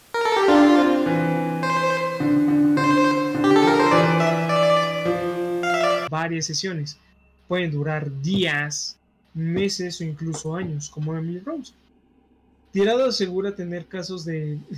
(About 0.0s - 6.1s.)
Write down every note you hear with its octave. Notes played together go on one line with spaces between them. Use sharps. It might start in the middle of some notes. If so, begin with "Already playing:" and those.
A#4
A4
G4
D4 F4
C4
E3
C5
D3
D3
D3 C5
D3
G4
A4
F3 A#4
C5
E3 D5
E5
D5
F3
F5
E5
D5